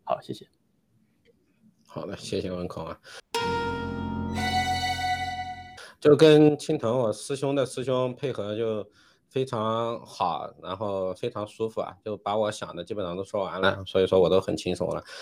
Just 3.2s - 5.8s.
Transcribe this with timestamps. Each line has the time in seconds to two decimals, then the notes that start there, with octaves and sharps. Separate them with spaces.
3.34 F1 F#2 A#4
4.34 F#5 B6